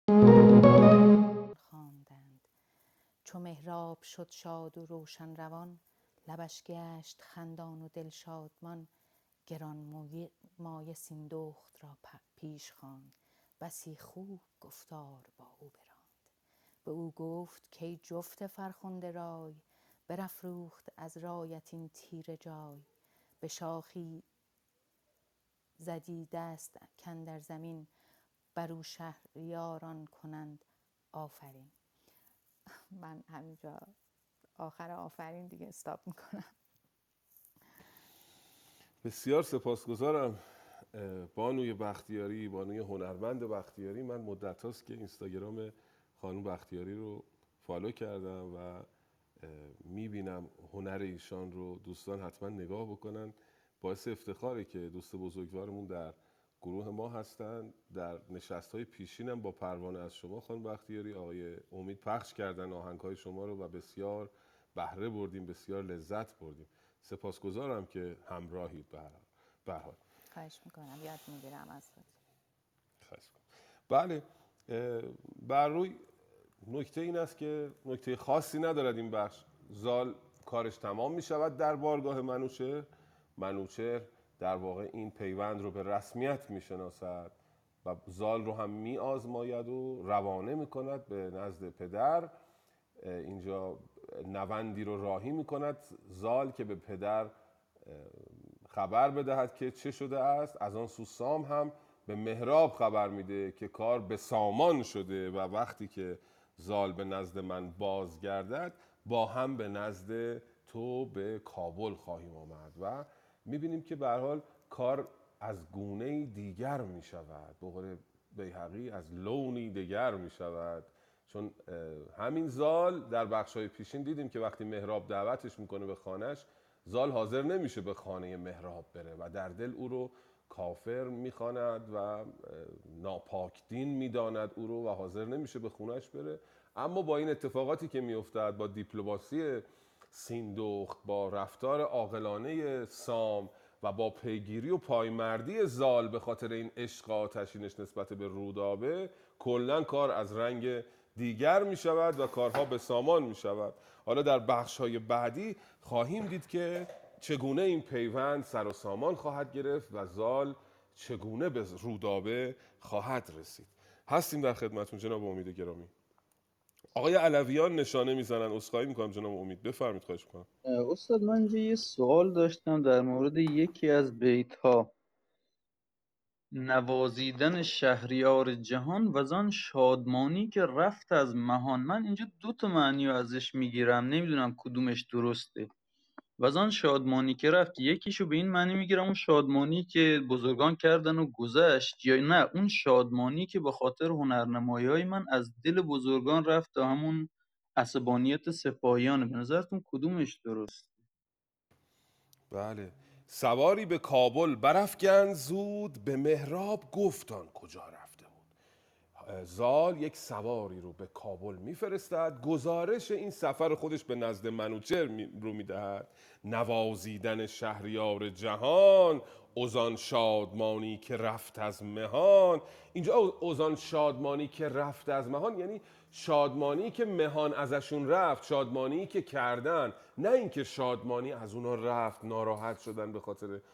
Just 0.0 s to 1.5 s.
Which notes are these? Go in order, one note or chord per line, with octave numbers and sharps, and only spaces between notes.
G#3
B2
A#4
G#3
B2
B2 C#5
G#3 D#5
G#3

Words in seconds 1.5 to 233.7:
خواندند. چو مهراب شد شاد و روشن روان لبش گشت خندان و دل شادمان. گران مایه سیندخت را پیش خواند. بسی خوب گفتار با او براند. به او گفت کی جفت فرخنده رای؟ برافروخت از رایت این تیره جای. به شاخی زدی دست کاندر زمین بر او شهریاران کنند آفرین. من همینجا آخر آفرین دیگه استاپ می‌کنم. بسیار سپاسگزارم. بانوی بختیاری بانوی هنرمند بختیاری. من مدت هاست که اینستاگرام خانم بختیاری رو فالو کردم و می‌بینم هنر ایشان رو دوستان حتما نگاه بکنن. باعث افتخاره که دوست بزرگوارمون در گروه ما هستن. در نشست های پیشینم با پروانه از شما خانم بختیاری آقای امید پخش کردن آهنگ های شما رو و بسیار بهره بردیم بسیار لذت بردیم. سپاسگزارم که همراهید به هر حال. خواهش می‌کنم. یاد می‌گیرم از خواهش. بله بر روی نکته این است که نکته خاصی ندارد این بخش. زال کارش تمام می شود در بارگاه منوچهر. منوچهر در واقع این پیوند رو به رسمیت می شناسد و زال رو هم می آزماید و روانه می کند به نزد پدر. اینجا نوندی رو راهی می کند زال که به پدر خبر بدهد که چه شده است. از آن سو سام هم به مهراب خبر میده که کار به سامان شده و وقتی که زال به نزد من بازگردد با هم به نزد تو به کابل خواهیم آمد و می‌بینیم که به حال کار از گونه دیگر می شود به قول بیهقی از لونی دیگر می شود چون همین زال در بخش های پیشین دیدیم که وقتی مهراب دعوتش می‌کنه به خانهش زال حاضر نمیشه به خانه مهراب بره و در دل او رو کافر می‌خواند و ناپاک دین می‌داند او رو و حاضر نمیشه به خونش بره. اما با این اتفاقاتی که میافتد با دیپلماسی سیندخت با رفتار عاقلانه سام و با پیگیری و پایمردی زال به خاطر این عشق آتشینش نسبت به رودابه کلا کار از رنگ دیگر می شود و کارها به سامان می شود. حالا در بخش های بعدی خواهیم دید که چگونه این پیوند سر و سامان خواهد گرفت و زال چگونه به رودابه خواهد رسید. هستیم در خدمتون جناب امید گرامی. آقای علویان نشانه می‌زنن. عذرخواهی می‌کنم جناب امید. بفرمید خواهش می‌کنم. استاد من اینجا یه سوال داشتم در مورد یکی از بیت ها نوازیدن شهریار جهان و شادمانی که رفت از مهان. من اینجا دو تا معنی ازش می‌گیرم. نمی‌دونم کدومش درسته. و آن شادمانی که رفت یکیشو به این معنی می‌گیرم اون شادمانی که بزرگان کردن و گذشت یا نه اون شادمانی که به خاطر هنرنمایی های من از دل بزرگان رفت تا همون عصبانیت سپاهیانه. به نظرتون کدومش درست؟ بله. سواری به کابل برافگند زود به مهراب گفتان کجا بود زال یک سواری رو به کابل میفرستد. گزارش این سفر خودش به نزد منوچهر می- رو می‌دهد. نوازیدن شهریار جهان اوزان شادمانی که رفت از مهان. اینجا اوزان شادمانی که رفت از مهان یعنی شادمانی که مهان ازشون رفت شادمانی که کردن. نه اینکه شادمانی از اونا رفت ناراحت شدن به خاطر